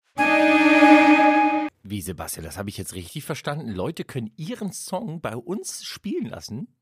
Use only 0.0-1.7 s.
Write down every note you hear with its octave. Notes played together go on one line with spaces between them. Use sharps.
D4 D#4 G#5